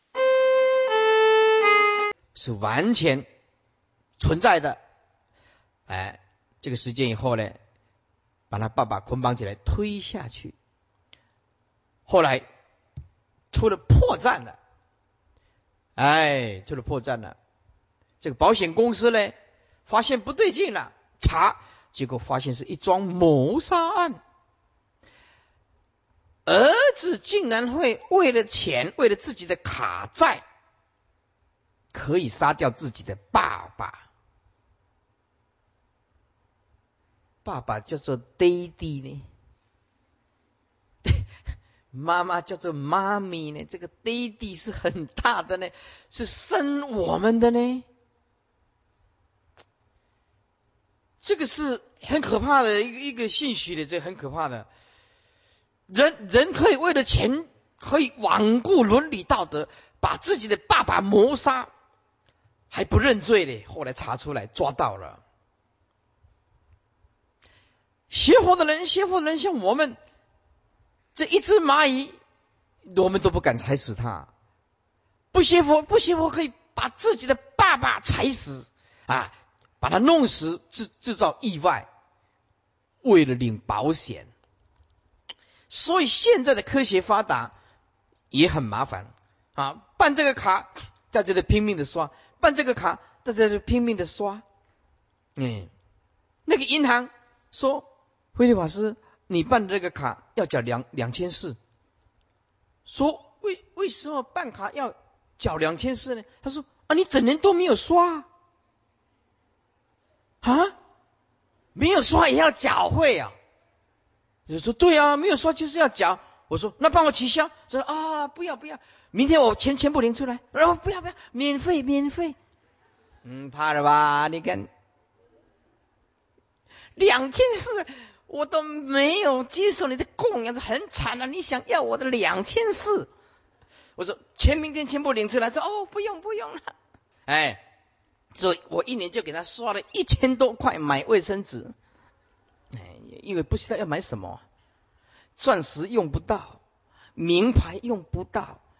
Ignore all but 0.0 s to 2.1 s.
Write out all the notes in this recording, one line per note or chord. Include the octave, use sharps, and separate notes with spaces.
C5
A4
G#4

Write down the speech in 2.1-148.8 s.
是完全存在的，哎，这个时间以后呢，把他爸爸捆绑起来推下去，后来出了破绽了，哎，出了破绽了。这个保险公司呢，发现不对劲了，查，结果发现是一桩谋杀案。儿子竟然会为了钱，为了自己的卡债，可以杀掉自己的爸爸。爸爸叫做爹地呢，妈妈叫做妈咪呢。这个爹地是很大的呢，是生我们的呢。这个是很可怕的一个一个信息的，这很可怕的。人人可以为了钱，可以罔顾伦理道德，把自己的爸爸谋杀，还不认罪呢。后来查出来，抓到了。邪佛的人，邪佛的人像我们这一只蚂蚁，我们都不敢踩死它。不邪佛，不邪佛可以把自己的爸爸踩死啊。把他弄死，制制造意外，为了领保险，所以现在的科学发达也很麻烦啊！办这个卡，在这里拼命的刷；办这个卡，在这里拼命的刷。嗯，那个银行说：“慧律法师，你办这个卡要缴两两千四。”说为为什么办卡要缴两千四呢？他说：“啊，你整年都没有刷。”啊，没有刷也要缴费啊？就说对啊，没有刷就是要缴。我说那帮我取消，说啊不要不要，明天我钱全部领出来，然后不要不要，免费免费，嗯怕了吧？你看两千四，我都没有接受你的供养，是很惨啊！你想要我的两千四？我说钱明天全部领出来，说哦不用不用了，哎，所以我一年就给他刷了一千多块买卫生纸，因为不知道要买什么。钻石用不到，名牌用不到，